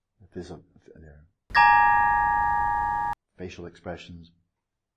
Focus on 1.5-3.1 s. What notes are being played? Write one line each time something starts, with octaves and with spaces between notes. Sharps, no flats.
G#5 A#5 D6 G#6 A#6